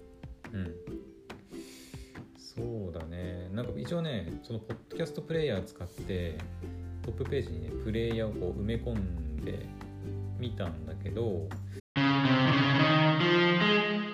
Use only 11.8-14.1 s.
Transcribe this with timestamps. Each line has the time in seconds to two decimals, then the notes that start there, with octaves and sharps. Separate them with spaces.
11.97 C#3
12.25 C3
12.47 D#3
12.52 C#3
12.75 C#3
12.79 D#3
13.20 F3
13.61 G#3